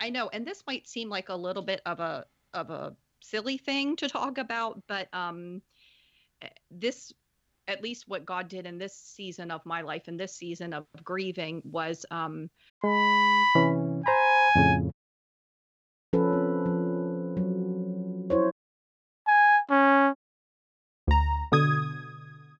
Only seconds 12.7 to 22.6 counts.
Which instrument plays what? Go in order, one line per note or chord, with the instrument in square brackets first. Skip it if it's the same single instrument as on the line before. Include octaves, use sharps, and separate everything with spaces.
[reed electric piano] G#3 [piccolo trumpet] B5
[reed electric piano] C3 E3 C#4
[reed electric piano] C5 A#5 B5 [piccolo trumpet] G#5
[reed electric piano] F2 A2 C#3
[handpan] F3 C#4 A4 B4
C4
F3
F#3
E4 C5 C#5
[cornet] G#5
C#4
[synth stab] D2 A#5
B2 D3 D#6 G#6